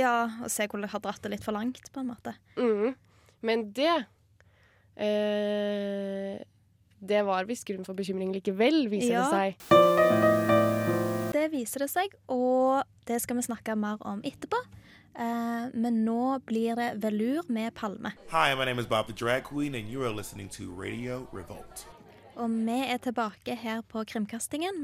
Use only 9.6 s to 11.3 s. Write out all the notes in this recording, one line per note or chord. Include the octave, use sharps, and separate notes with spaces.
F3 D5
D#5
A2
D#5
A2 D5
F3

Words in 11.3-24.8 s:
det viser det seg, og det skal vi snakke mer om etterpå. Uh, men nå blir det velur med Palme. Hi, my name is Bob the Drag Queen, and you are listening to Radio Revolt. Og vi er tilbake her på Krimkastingen.